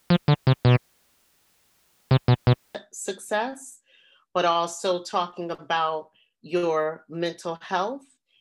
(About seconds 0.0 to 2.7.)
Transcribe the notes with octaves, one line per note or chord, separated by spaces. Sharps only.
F3
D3
C3
B2
C3
B2
B2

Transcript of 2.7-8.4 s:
success, but also talking about your mental health